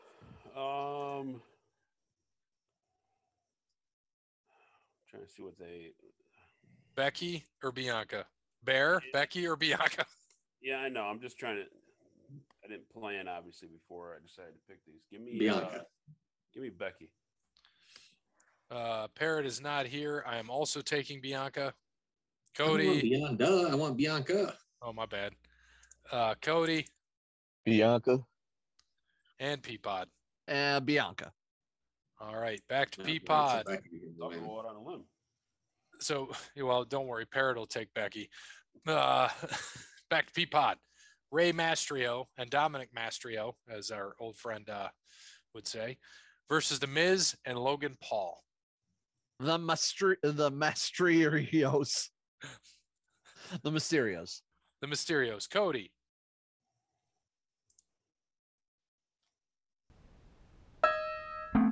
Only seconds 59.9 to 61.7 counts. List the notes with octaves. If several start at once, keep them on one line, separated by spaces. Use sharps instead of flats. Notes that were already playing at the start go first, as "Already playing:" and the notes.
D#5 E6 G#6
A3 B3 C4